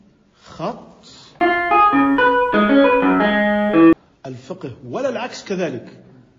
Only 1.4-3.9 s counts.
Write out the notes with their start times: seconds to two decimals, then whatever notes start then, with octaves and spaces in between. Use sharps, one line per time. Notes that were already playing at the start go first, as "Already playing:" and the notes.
1.41 F4
1.71 G#4
1.93 C#3
2.18 B4
2.54 G#3
2.69 C#4
2.84 B4
3.02 F#2
3.20 G#3
3.74 E3